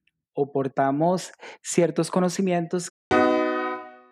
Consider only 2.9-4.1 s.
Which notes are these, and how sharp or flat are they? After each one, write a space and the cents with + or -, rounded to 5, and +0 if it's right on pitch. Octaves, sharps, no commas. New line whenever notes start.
B3 +30 D#4 +0 F#4 +0